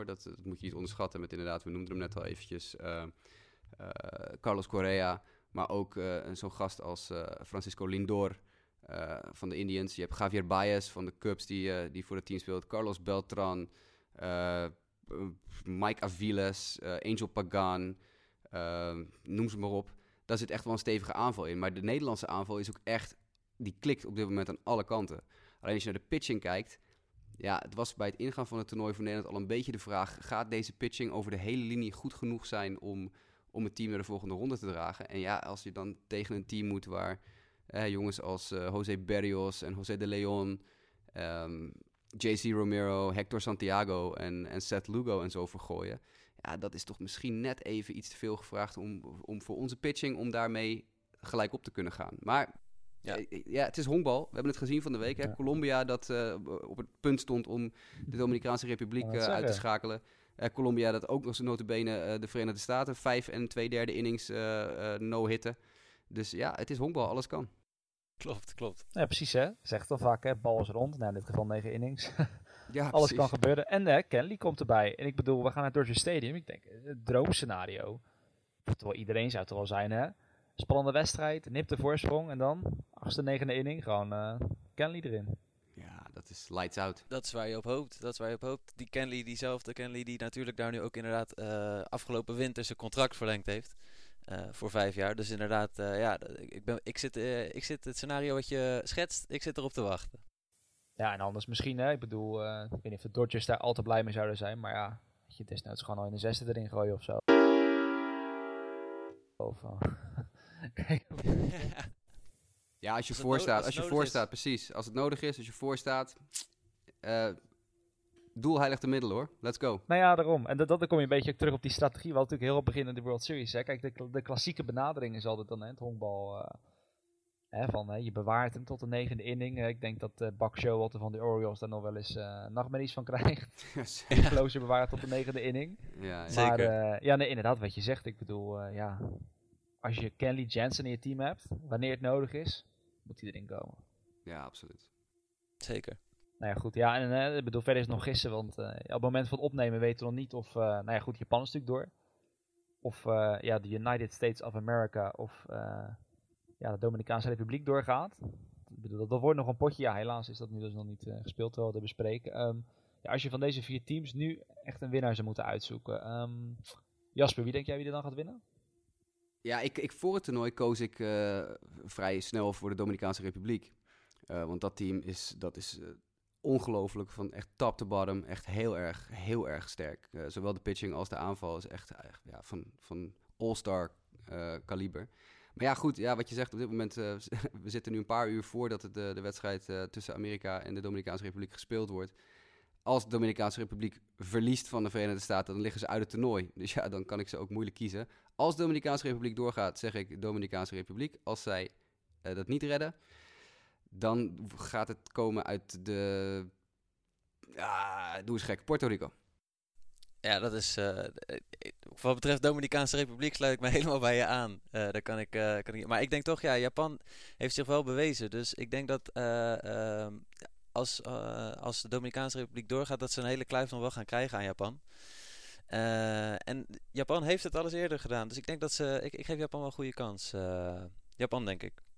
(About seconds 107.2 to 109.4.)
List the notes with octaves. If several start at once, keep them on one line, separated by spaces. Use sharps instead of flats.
C#4 E4 G4 A#4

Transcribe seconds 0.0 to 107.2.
Dat, dat moet je niet onderschatten. Met inderdaad, we noemden hem net al eventjes, eh, eh, Carlos Correa. Maar ook zo'n gast als Francisco Lindor van de Indians. Je hebt Javier Baez van de Cubs die, die voor het team speelt. Carlos Beltran. Mike Aviles, Angel Pagan, eh, noem ze maar op. Daar zit echt wel een stevige aanval in. Maar de Nederlandse aanval is ook echt, die klikt op dit moment aan alle kanten. Alleen als je naar de pitching kijkt, ja, het was bij het ingaan van het toernooi voor Nederland al een beetje de vraag: gaat deze pitching over de hele linie goed genoeg zijn om, om het team naar de volgende ronde te dragen? En ja, als je dan tegen een team moet waar eh, jongens als uh, José Berrios en José de Leon, ehm, JC Romero, Hector Santiago en, en Seth Lugo en zo voor gooien. Ja, dat is toch misschien net even iets te veel gevraagd om, om voor onze pitching om daarmee gelijk op te kunnen gaan. Maar ja. ja, het is honkbal. We hebben het gezien van de week. Hè? Colombia dat uh, op het punt stond om de Dominicaanse Republiek uh, uit te schakelen. Uh, Colombia dat ook nog zijn notabene de Verenigde Staten vijf en twee derde innings no-hitten. Dus ja, het is honkbal. Alles kan. Klopt, klopt. Ja, precies hè. Zegt al vaak hè. Bal is rond. Nou, in dit geval negen innings. ja, Alles kan gebeuren. En uh, Kenley komt erbij. En ik bedoel, we gaan naar Dodger Stadium. Ik denk, het droomscenario. Terwijl iedereen zou het er wel zijn hè Spannende wedstrijd, nipte voorsprong en dan, achtste, negende inning, gewoon uh, Kenley erin. Ja, dat is lights out. Dat is waar je op hoopt. Dat is waar je op hoopt. Die Kenley, diezelfde Kenley die natuurlijk daar nu ook inderdaad uh, afgelopen winter zijn contract verlengd heeft. Uh, voor vijf jaar. Dus inderdaad, ja, ik, ben, ik, zit, ik zit het scenario wat je schetst, ik zit erop te wachten. Ja, en anders misschien, hè. Ik bedoel, ik weet niet of de Dodgers daar al te blij mee zouden zijn. Maar ja, je desnoods gewoon al in de zesde erin gooien of zo.